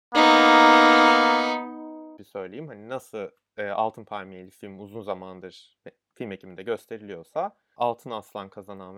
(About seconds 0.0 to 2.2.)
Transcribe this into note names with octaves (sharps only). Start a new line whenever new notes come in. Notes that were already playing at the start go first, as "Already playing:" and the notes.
A#3 B3 D#4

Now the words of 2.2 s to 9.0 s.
bir söyleyeyim. Hani nasıl e, Altın Palmiyeli film uzun zamandır film ekiminde gösteriliyorsa Altın Aslan kazanan